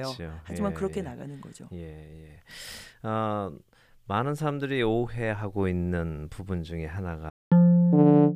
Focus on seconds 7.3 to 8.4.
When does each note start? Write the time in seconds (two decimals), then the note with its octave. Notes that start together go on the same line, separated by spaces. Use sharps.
7.52 F3
7.92 D3